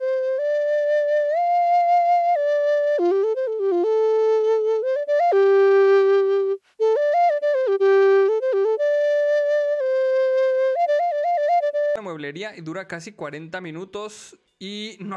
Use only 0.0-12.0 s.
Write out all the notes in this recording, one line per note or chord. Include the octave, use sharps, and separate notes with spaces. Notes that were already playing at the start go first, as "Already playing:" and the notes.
Already playing: C5
D5
F5
D5
F4
G4
A4
C5
A4
G4
F4
A4
C5
D5
D5
F5
G4
A4
D5
F5
D5
D5
C5
G4
G4
A4
C5
G4
A4
D5
D5
C5
F5
D5
F5
D5
F5
D5
F5
D5
D5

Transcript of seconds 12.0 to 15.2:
la mueblería y dura casi 40 minutos y no